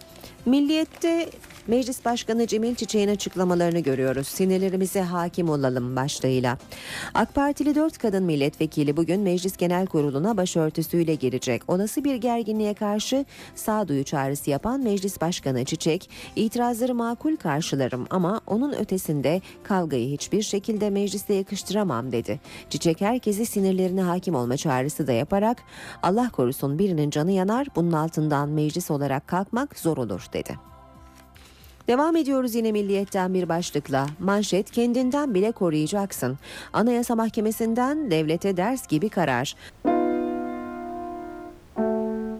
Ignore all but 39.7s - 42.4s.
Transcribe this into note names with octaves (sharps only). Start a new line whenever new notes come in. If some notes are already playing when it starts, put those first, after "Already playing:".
B3 D#4 F4
A3 F#4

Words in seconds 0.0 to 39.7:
Milliyette Meclis Başkanı Cemil Çiçek'in açıklamalarını görüyoruz. Sinirlerimize hakim olalım başlığıyla. AK Partili 4 kadın milletvekili bugün Meclis Genel Kurulu'na başörtüsüyle girecek. Olası bir gerginliğe karşı sağduyu çağrısı yapan Meclis Başkanı Çiçek, itirazları makul karşılarım ama onun ötesinde kavgayı hiçbir şekilde mecliste yakıştıramam dedi. Çiçek herkesi sinirlerine hakim olma çağrısı da yaparak Allah korusun birinin canı yanar bunun altından meclis olarak kalkmak zor olur dedi. Devam ediyoruz yine milliyetten bir başlıkla. Manşet kendinden bile koruyacaksın. Anayasa Mahkemesi'nden devlete ders gibi karar.